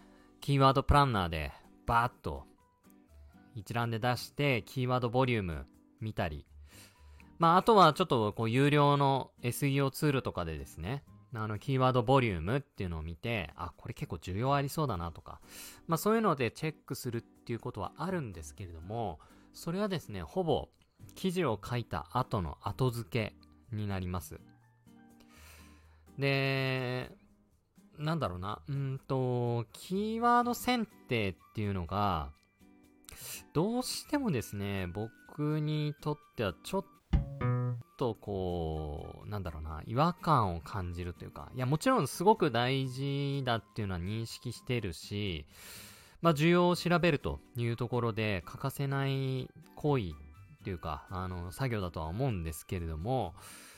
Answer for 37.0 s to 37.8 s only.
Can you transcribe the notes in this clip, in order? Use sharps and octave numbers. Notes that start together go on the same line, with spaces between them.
C#3
B2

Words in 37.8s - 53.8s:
とこう、なんだろうな、違和感を感じるというか、いや、もちろんすごく大事だっていうのは認識してるし、まあ、需要を調べるというところで欠かせない行為っていうか、あの、作業だとは思うんですけれども、